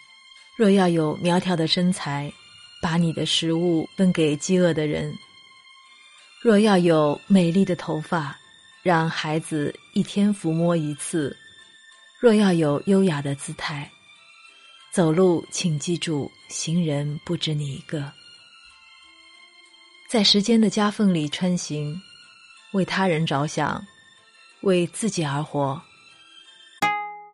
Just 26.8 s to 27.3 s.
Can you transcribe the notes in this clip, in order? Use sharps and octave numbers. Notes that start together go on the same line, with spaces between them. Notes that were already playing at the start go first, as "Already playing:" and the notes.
G#4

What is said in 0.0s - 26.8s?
若要有苗条的身材，把你的食物分给饥饿的人；若要有美丽的头发，让孩子一天抚摸一次；若要有优雅的姿态，走路请记住，行人不止你一个。在时间的夹缝里穿行，为他人着想，为自己而活。